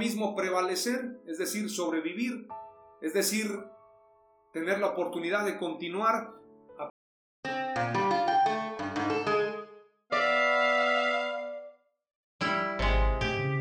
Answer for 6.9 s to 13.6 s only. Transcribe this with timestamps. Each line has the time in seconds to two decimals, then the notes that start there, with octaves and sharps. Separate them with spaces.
7.45 C4
7.76 A#2
7.95 G3
8.11 F4
8.28 G5
8.46 A3
8.79 G2
8.96 G#2
9.10 A4
9.27 G#3
10.12 B3 D5 E5 F5
12.41 G3 E4
12.79 G#1 C3 G#3
13.21 A2 G4
13.38 C#3